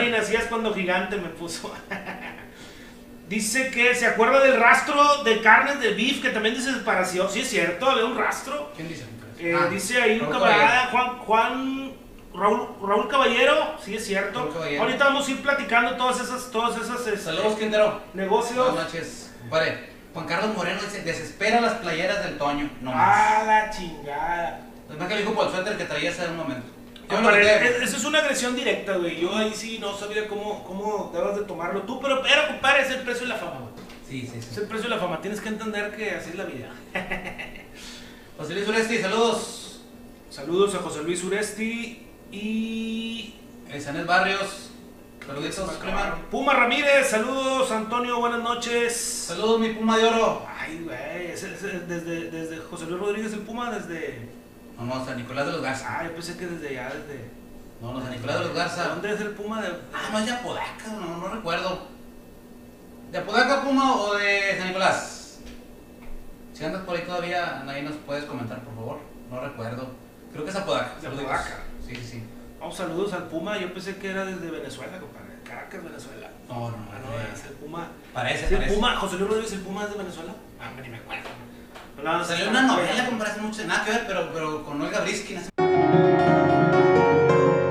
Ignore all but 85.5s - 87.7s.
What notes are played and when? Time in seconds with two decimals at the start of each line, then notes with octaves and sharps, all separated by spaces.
85.58 F#2 F#4
85.74 C#3 F4
85.81 D#4
85.92 F#3
86.04 F4
86.10 F#2
86.19 F4
86.27 F#2 D#4
86.44 C#3
86.49 F4
86.60 F#3
86.73 F#4
86.78 F#2
86.95 F#2 A#4
87.12 C#3
87.28 F#3 C5
87.45 F#2